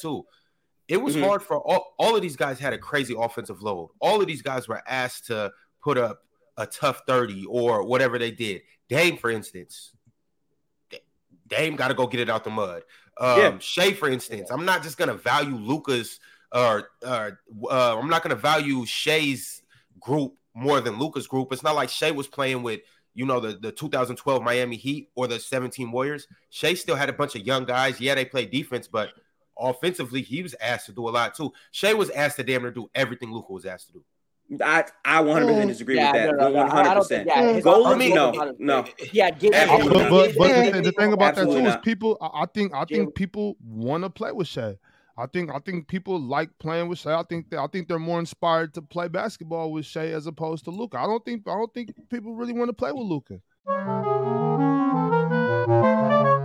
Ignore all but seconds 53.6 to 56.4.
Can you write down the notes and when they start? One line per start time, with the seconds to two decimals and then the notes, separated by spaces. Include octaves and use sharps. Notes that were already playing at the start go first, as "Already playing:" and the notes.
53.67 G3 C#5
53.85 C3 A4
54.03 C3 G#4
54.20 A#3 G#4
54.39 D#3
54.57 C#4
54.75 C4
54.93 E3 A4
55.10 E3 A#4
55.28 A#3 B4
55.47 A#2
55.65 A#2
55.82 A3 C5
55.96 C5
56.01 C#3
56.10 D5
56.18 C#3
56.23 C#5